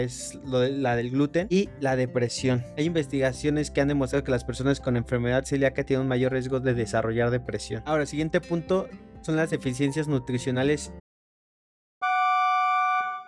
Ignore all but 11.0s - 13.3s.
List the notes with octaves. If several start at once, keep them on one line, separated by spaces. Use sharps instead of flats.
F#5 D6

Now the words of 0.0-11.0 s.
es de, la del gluten, y la depresión. Hay investigaciones que han demostrado que las personas con enfermedad celíaca tienen un mayor riesgo de desarrollar depresión. Ahora, siguiente punto son las deficiencias nutricionales